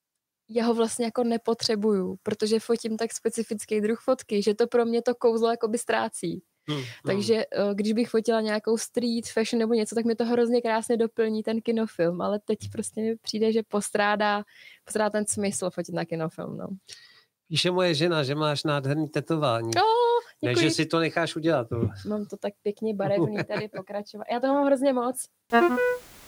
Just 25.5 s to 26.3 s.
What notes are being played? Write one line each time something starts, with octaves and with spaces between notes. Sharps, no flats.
A#3
F4
B3
B4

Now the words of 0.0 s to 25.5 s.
já ho vlastně jako nepotřebuju, protože fotím tak specifický druh fotky, že to pro mě to kouzlo jakoby ztrácí. Hmm, Takže uh, když bych fotila nějakou street fashion nebo něco, tak mi to hrozně krásně doplní ten kinofilm, ale teď prostě mi přijde, že postrádá, postrádá ten smysl fotit na kinofilm. No. Píše moje žena, že máš nádherný tetování. Oh, ne, že si to necháš udělat. To. Mám to tak pěkně barevný tady pokračovat. Já to mám hrozně moc.